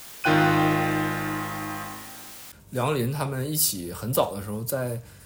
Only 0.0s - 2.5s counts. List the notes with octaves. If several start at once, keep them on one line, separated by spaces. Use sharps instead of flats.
G#1 D#3 F4 G5 F#6 D#7